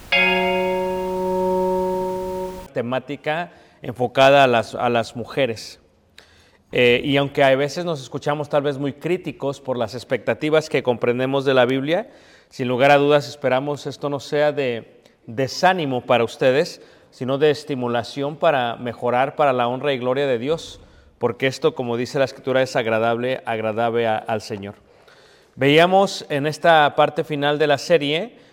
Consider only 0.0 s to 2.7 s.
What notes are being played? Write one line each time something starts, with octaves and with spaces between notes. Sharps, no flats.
F#3 C#5 F5 G#5